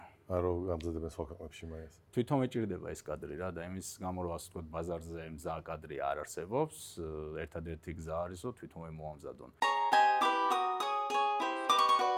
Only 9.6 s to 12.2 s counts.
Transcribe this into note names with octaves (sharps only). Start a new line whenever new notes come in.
G#4 C#5 A#5
G4 C5 D#5 G#5
E4 G4 B4 D6
F#4 A#4 D#6
G#4 C#5 D#6
G#4 C#5
E4 G4 C5
G4 B4 D#5 D6
C#6
C#6
F#4 B4 D5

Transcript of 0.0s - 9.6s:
არო გამზადებენ სხვა ქვეყნებში მაინც. თვითონ მეჭirdება ეს კადრი რა და იმის გამო რომ ასე ვთქვათ ბაზარზე მზა კადრი არ არსებობს, ერთადერთი გზა არისო თვითონ მოამზადონ.